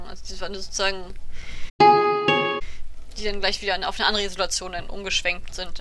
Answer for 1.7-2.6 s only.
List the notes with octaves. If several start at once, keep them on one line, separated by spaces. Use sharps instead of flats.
G#4
C#5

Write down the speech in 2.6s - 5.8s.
die dann gleich wieder auf eine andere Isolation dann umgeschwenkt sind.